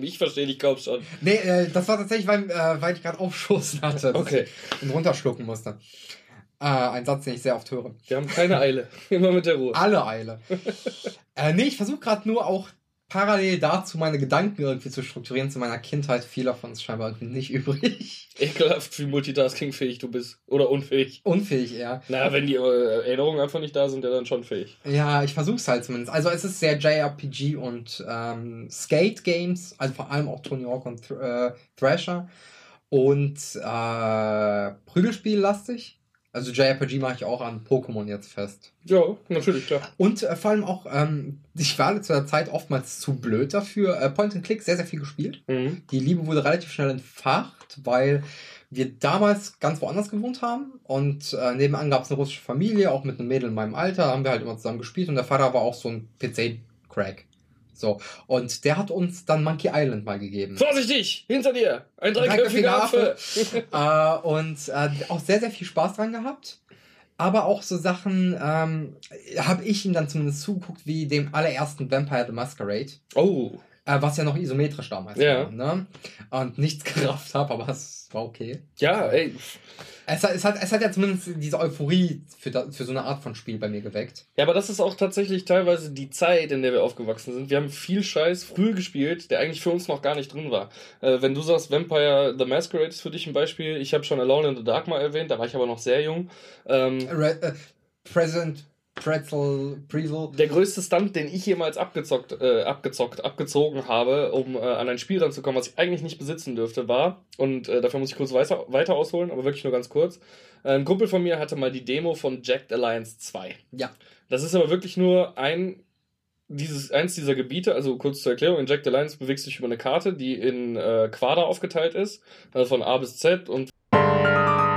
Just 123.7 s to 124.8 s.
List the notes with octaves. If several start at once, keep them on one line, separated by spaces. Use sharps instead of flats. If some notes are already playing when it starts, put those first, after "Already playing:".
G2 D3 G#3 D4 C6
F6
D#6
D6
D#6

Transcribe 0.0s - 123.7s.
Ich verstehe dich kaum schon. Nee, äh, das war tatsächlich, weil, äh, weil ich gerade Aufstoßen hatte Okay, und runterschlucken musste. Äh, ein Satz, den ich sehr oft höre. wir haben keine Eile. Immer mit der Ruhe. Alle Eile. äh, nee, ich versuche gerade nur auch parallel dazu meine Gedanken irgendwie zu strukturieren zu meiner Kindheit. Viel davon ist scheinbar irgendwie nicht übrig. Ekelhaft, wie multitaskingfähig du bist. Oder unfähig. Unfähig eher. Na, wenn die äh, Erinnerungen einfach nicht da sind, ja dann schon fähig. Ja, ich versuch's halt zumindest. Also es ist sehr JRPG und ähm, Skate-Games, also vor allem auch Tony Hawk und Thr äh, Thrasher. Und äh, Prügelspiel-lastig. Also JRPG mache ich auch an Pokémon jetzt fest. Ja, natürlich, klar. Und äh, vor allem auch, ähm, ich war zu der Zeit oftmals zu blöd dafür. Äh, Point and Click sehr, sehr viel gespielt. Mhm. Die Liebe wurde relativ schnell entfacht, weil wir damals ganz woanders gewohnt haben und äh, nebenan gab es eine russische Familie, auch mit einem Mädel in meinem Alter, haben wir halt immer zusammen gespielt und der Vater war auch so ein PC-Crack. So, und der hat uns dann Monkey Island mal gegeben. Vorsichtig! Hinter dir! Ein Dreiköpfiger Affe! äh, und äh, auch sehr, sehr viel Spaß dran gehabt. Aber auch so Sachen, ähm, habe ich ihm dann zumindest zugeguckt, wie dem allerersten Vampire the Masquerade. Oh. Äh, was ja noch isometrisch damals Ja. war, ne? Und nichts gerafft habe, aber es war okay. Ja, ey. Es, hat- es, hat, es hat ja zumindest diese Euphorie für, da, für so eine Art von Spiel bei mir geweckt. Ja, aber das ist auch tatsächlich teilweise die Zeit, in der wir aufgewachsen sind. Wir haben viel Scheiß früh gespielt, der eigentlich für uns noch gar nicht drin war. Äh, wenn du sagst, Vampire the Masquerade ist für dich ein Beispiel, ich habe schon Alone in the Dark mal erwähnt, da war ich aber noch sehr jung. Ähm, Re äh, President Pretzel, Pretzel. der größte Stunt, den ich jemals abgezockt, äh, abgezockt, abgezogen habe, um äh, an ein Spiel ranzukommen, was ich eigentlich nicht besitzen dürfte, war, und äh, dafür muss ich kurz weiter, weiter ausholen, aber wirklich nur ganz kurz. Äh, ein Kumpel von mir hatte mal die Demo von Jacked Alliance 2. Ja. Das ist aber wirklich nur ein dieses eins dieser Gebiete, also kurz zur Erklärung, in Jack the Lions bewegst du dich über eine Karte, die in äh, Quader aufgeteilt ist, also von A bis Z und